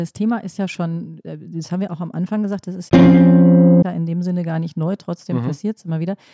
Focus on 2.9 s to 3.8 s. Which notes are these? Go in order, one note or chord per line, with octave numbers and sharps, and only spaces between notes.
F3 C4 C#4